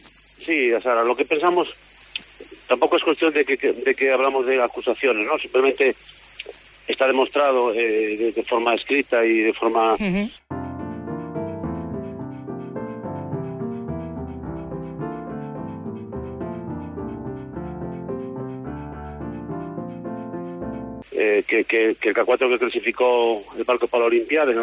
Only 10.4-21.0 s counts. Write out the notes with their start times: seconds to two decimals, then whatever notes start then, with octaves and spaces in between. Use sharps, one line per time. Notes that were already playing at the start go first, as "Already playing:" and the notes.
10.50 F2 C3 G3 D4 F4
10.79 A#2 F3 A3 D4
11.07 E3 A#3 D4 F4 A#4
11.35 G2 E3 A3 E4 A#4
11.63 E2 E3 A3 C4 F4
11.91 A2 E3 G3 C4 E4
12.19 C3 G3 D4
12.47 C3 F3 A#3 D4 G4
12.75 A#2 A3 D4 A4 C5
13.03 G2 D3 F3 C4 E4
13.31 C3 E3 G3 C4 E4
13.60 A#2 G3 A#3
13.88 E2 E3 A#3 E4
14.16 E2 C3 G3
14.43 C2 C3 E3
14.71 E3 G3 C4
14.99 E3 A#3 D4 F4 A4
15.27 D3 A3 C4
15.55 G2 E3 A3 C4
15.84 A2 G3 A#3
16.12 E2 C3 G3 C4
16.40 A#2 F3 A3 E4
16.67 F2 E3 A#3 D4
16.97 C2 A#2 A3 D4 G4
17.24 C3 G3 D4
17.53 D2 D3 F3
17.80 C3 F3 A3 C4
18.08 A#2 G3 C4 G4
18.36 C3 G3 C4
18.64 D2 D3 A3 D4
18.92 D2 D3 A3
19.20 A#2 F3 A3 D4
19.49 E3 G3 D4 F4
19.77 A#2 F3 C4
20.04 A#2 A3 C4 F4
20.33 F3 C4 F4
20.60 C2 A#2 A3 C4 F4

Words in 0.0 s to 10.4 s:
Sí, Sara, lo que pensamos tampoco es cuestión de que, de que hablamos de acusaciones, ¿no? Simplemente está demostrado eh, de, de, forma escrita y de forma uh -huh.